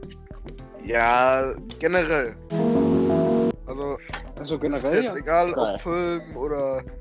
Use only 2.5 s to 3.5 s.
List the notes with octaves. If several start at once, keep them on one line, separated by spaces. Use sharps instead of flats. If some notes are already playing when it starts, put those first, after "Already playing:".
Already playing: E3 G#3
A#3
F#2
F#2
E3
A#3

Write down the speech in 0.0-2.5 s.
Ja, generell.